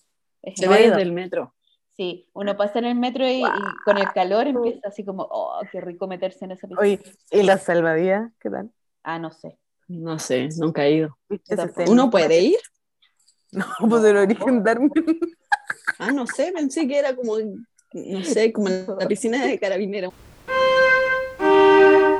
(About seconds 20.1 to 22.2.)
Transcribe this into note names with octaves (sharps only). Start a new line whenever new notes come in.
C5
D#4 G4